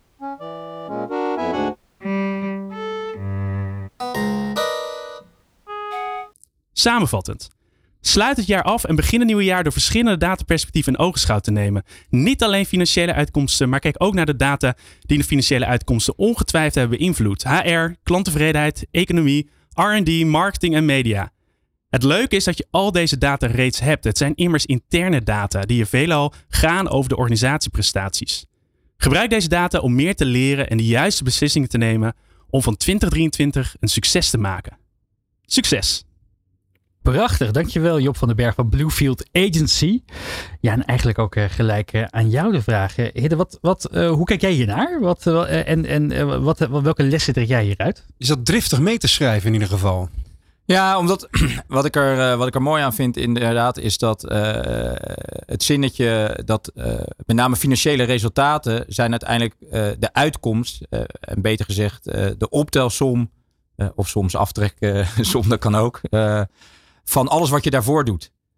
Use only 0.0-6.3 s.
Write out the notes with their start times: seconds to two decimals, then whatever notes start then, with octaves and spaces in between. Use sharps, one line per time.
0.22 C#4
0.40 E3 D5
0.88 A#2 G#3 C#4
1.10 D4 F#4 A#4
1.37 F2 B3 E4 E5 G#5
1.52 D2 G#2 D4 F#4 F#5 G#5
2.03 G3
2.72 A4
3.18 G2
4.00 B3
4.15 C#2 C5 A#5
4.56 D4 A#4 B4 D#5
5.68 G#4
5.92 F#5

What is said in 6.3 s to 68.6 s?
Samenvattend. Sluit het jaar af en begin het nieuwe jaar door verschillende dataperspectieven in ogenschouw te nemen. Niet alleen financiële uitkomsten, maar kijk ook naar de data die de financiële uitkomsten ongetwijfeld hebben beïnvloed. HR, klanttevredenheid, economie, R&D, marketing en media. Het leuke is dat je al deze data reeds hebt. Het zijn immers interne data die je veelal gaan over de organisatieprestaties. Gebruik deze data om meer te leren en de juiste beslissingen te nemen om van 2023 een succes te maken. Succes! Prachtig, dankjewel Job van den Berg van Bluefield Agency. Ja, en eigenlijk ook uh, gelijk uh, aan jou de vraag. Hidde, wat, wat, uh, hoe kijk jij hiernaar? Wat, en en wat, welke lessen trek jij hieruit? Is dat driftig mee te schrijven in ieder geval? Ja, omdat wat ik er, wat ik er mooi aan vind inderdaad is dat het zinnetje dat met name financiële resultaten zijn uiteindelijk de uitkomst, en beter gezegd de optelsom, of soms aftreksom, dat kan ook, van alles wat je daarvoor doet.